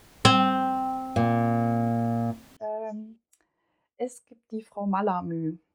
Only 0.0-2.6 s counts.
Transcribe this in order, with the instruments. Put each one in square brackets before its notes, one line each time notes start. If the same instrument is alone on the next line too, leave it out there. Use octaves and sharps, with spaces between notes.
[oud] C4
[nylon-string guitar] A#2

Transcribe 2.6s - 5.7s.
Ähm, es gibt die Frau Malamü.